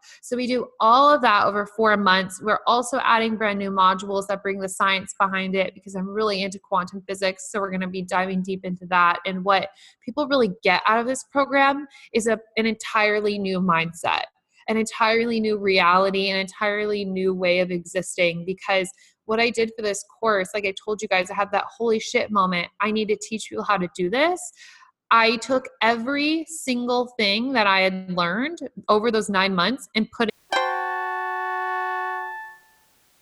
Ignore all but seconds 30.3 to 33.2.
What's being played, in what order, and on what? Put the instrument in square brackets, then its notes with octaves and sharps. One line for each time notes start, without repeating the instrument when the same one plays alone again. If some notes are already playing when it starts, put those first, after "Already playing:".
[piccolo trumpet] F#4 [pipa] C5 G5 [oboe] A5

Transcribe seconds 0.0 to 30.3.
So we do all of that over 4 months. We're also adding brand new modules that bring the science behind it because I'm really into quantum physics, so we're going to be diving deep into that and what people really get out of this program is a, an entirely new mindset an entirely new reality, an entirely new way of existing because what I did for this course, like I told you guys, I had that holy shit moment. I need to teach people how to do this. I took every single thing that I had learned over those nine months and put